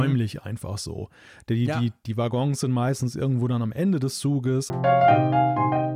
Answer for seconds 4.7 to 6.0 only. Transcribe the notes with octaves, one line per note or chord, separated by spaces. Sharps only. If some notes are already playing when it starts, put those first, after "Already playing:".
Already playing: C3 F3
C#5 F5
F5
C3 D#3 D#5 G5
F5 G#5
C3 D#3 G#5 C6
D#5 G5